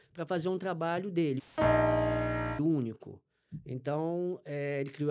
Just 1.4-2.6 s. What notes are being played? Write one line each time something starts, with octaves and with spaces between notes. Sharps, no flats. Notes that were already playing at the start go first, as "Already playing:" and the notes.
A#1 D#4